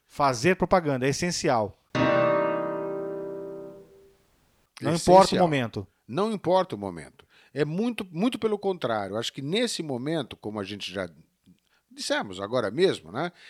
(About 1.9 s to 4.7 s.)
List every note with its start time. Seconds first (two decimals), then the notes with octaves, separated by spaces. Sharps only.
1.95 C3 E3 G3 A3 A#3 D#4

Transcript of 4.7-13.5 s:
Não Essencial. importa o momento. Não importa o momento. É muito, muito pelo contrário. Acho que nesse momento, como a gente já dissemos agora mesmo, né?